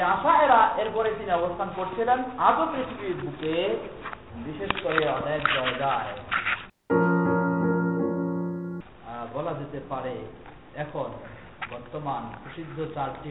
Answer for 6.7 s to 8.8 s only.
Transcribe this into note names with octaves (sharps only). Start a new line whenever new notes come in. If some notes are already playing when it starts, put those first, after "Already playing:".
F3 C#4 A#4
F3 C#4 A#4
F3 C#4 A#4
F3 C#4 A#4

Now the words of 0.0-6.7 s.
আশা এরা এরপরে তিনি অবস্থান করছিলেন আজও পৃথিবীর বুকে, বিশেষ করে অনেক জায়গায়।